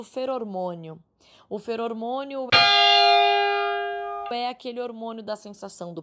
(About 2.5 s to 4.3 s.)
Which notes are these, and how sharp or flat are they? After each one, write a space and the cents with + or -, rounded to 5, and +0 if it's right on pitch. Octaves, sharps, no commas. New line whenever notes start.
G#4 -45 F5 +0